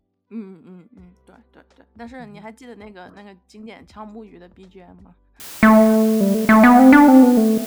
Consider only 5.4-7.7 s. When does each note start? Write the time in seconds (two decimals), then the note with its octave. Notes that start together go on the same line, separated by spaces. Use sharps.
5.63 A3
6.21 G3
6.34 A3
6.49 A3
6.64 B3
6.79 C4
6.93 D4
7.08 C4
7.23 B3
7.37 A3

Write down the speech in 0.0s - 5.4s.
嗯嗯嗯，对对对。但是你嗯还记得那个那个经典敲木鱼的 BGM 吗？